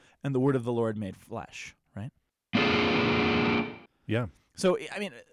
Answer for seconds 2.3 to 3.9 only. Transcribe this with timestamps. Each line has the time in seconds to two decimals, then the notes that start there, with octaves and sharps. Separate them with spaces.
2.55 A#3 D4 F4 G#4 A4